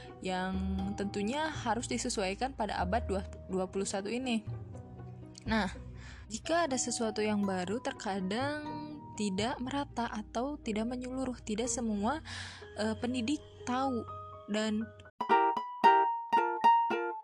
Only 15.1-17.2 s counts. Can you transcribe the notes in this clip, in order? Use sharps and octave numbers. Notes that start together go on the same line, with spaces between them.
B5
E4 G4 A#4 A#5
B5
E4 G4 A#4 A#5
A#5
F4 A#4 A5
A#5
F4 A#4 A5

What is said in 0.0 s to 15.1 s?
yang tentunya harus disesuaikan pada abad 21 ini. Nah, jika ada sesuatu yang baru, terkadang tidak merata atau tidak menyeluruh. Tidak semua uh, pendidik tahu dan